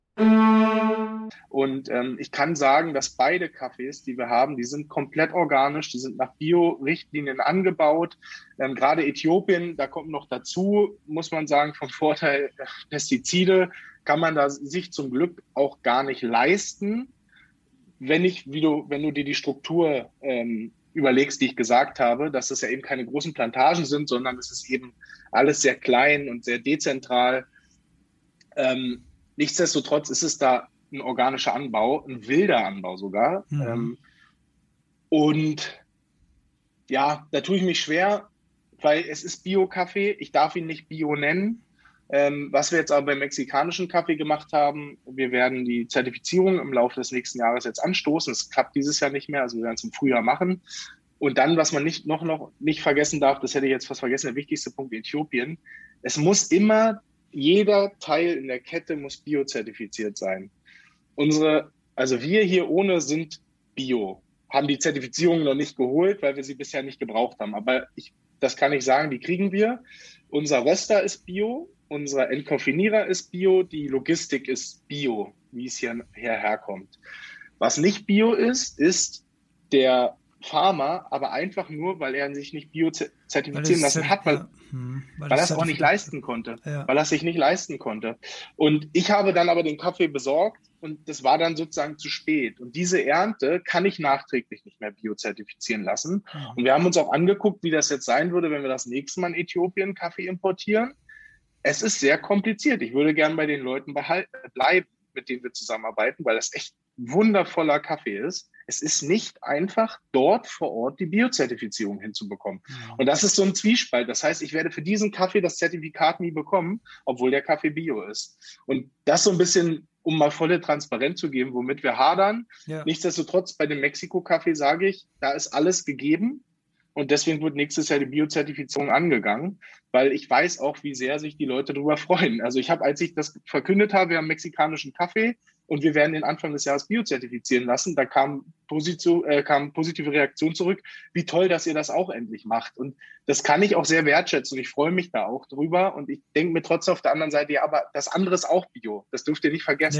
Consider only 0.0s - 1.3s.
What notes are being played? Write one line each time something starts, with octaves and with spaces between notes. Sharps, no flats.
A3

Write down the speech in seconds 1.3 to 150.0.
Und ähm, ich kann sagen, dass beide Kaffees, die wir haben, die sind komplett organisch, die sind nach Bio-Richtlinien angebaut. Ähm, gerade Äthiopien, da kommt noch dazu, muss man sagen, vom Vorteil Pestizide kann man da sich zum Glück auch gar nicht leisten wenn ich, wie du, wenn du dir die Struktur ähm, überlegst, die ich gesagt habe, dass es ja eben keine großen Plantagen sind, sondern es ist eben alles sehr klein und sehr dezentral. Ähm, nichtsdestotrotz ist es da ein organischer Anbau, ein wilder Anbau sogar. Mhm. Ähm, und ja, da tue ich mich schwer, weil es ist Bio-Kaffee. Ich darf ihn nicht Bio nennen. Ähm, was wir jetzt aber beim mexikanischen Kaffee gemacht haben, wir werden die Zertifizierung im Laufe des nächsten Jahres jetzt anstoßen. Es klappt dieses Jahr nicht mehr, also wir werden es im Frühjahr machen. Und dann, was man nicht noch, noch nicht vergessen darf, das hätte ich jetzt fast vergessen, der wichtigste Punkt Äthiopien. Es muss immer, jeder Teil in der Kette muss biozertifiziert sein. Unsere, also wir hier ohne sind Bio, haben die Zertifizierung noch nicht geholt, weil wir sie bisher nicht gebraucht haben. Aber ich, das kann ich sagen, die kriegen wir. Unser Röster ist Bio, unser Entkoffinierer ist Bio, die Logistik ist Bio, wie es hier, hierherkommt. Was nicht Bio ist, ist der Farmer, aber einfach nur, weil er sich nicht biozertifizieren lassen hat, weil, ja, hm, weil, weil er es auch nicht leisten konnte, ja. weil er es sich nicht leisten konnte. Und ich habe dann aber den Kaffee besorgt und das war dann sozusagen zu spät. Und diese Ernte kann ich nachträglich nicht mehr biozertifizieren lassen. Ja. Und wir haben uns auch angeguckt, wie das jetzt sein würde, wenn wir das nächste Mal in Äthiopien Kaffee importieren. Es ist sehr kompliziert. Ich würde gern bei den Leuten bleiben, mit denen wir zusammenarbeiten, weil das echt wundervoller Kaffee ist. Es ist nicht einfach, dort vor Ort die Biozertifizierung hinzubekommen. Und das ist so ein Zwiespalt. Das heißt, ich werde für diesen Kaffee das Zertifikat nie bekommen, obwohl der Kaffee Bio ist. Und das so ein bisschen, um mal volle Transparenz zu geben, womit wir hadern. Ja. Nichtsdestotrotz bei dem Mexiko-Kaffee sage ich, da ist alles gegeben. Und deswegen wird nächstes Jahr die Biozertifizierung angegangen, weil ich weiß auch, wie sehr sich die Leute darüber freuen. Also ich habe, als ich das verkündet habe, wir haben mexikanischen Kaffee, und wir werden den Anfang des Jahres biozertifizieren lassen. Da kam, Position, äh, kam positive Reaktion zurück. Wie toll, dass ihr das auch endlich macht. Und das kann ich auch sehr wertschätzen. Ich freue mich da auch drüber. Und ich denke mir trotzdem auf der anderen Seite, ja, aber das andere ist auch Bio. Das dürft ihr nicht vergessen.